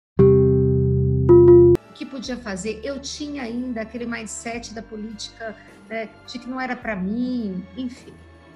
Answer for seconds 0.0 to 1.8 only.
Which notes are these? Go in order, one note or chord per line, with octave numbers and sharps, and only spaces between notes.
E2 C3 G3 C4 G4
F4
F4